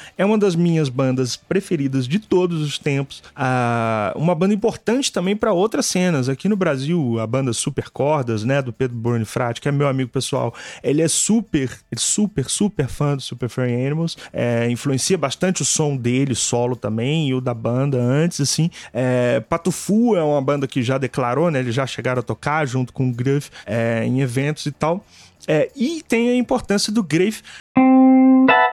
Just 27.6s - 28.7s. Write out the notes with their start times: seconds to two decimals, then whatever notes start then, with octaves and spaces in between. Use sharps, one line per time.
27.77 C4
28.48 B4 E5 F#5 A5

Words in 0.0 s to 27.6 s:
é uma das minhas bandas preferidas de todos os tempos. Uma banda importante também para outras cenas. Aqui no Brasil, a banda Super Cordas, né, do Pedro Bonifrati, que é meu amigo pessoal, ele é super, super, super fã do Super Furry Animals. É, influencia bastante o som dele, solo também, e o da banda antes, assim. É, Patufu é uma banda que já declarou, né, eles já chegaram a tocar junto com o Gruff é, em eventos e tal. É, e tem a importância do Grave